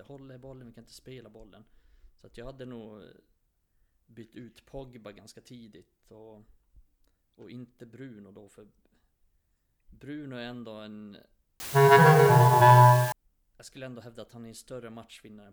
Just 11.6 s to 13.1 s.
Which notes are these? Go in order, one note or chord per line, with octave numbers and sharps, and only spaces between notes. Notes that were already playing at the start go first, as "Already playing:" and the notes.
C#3
C#3
E3
D#3
C#3
B2
B2
B2
B2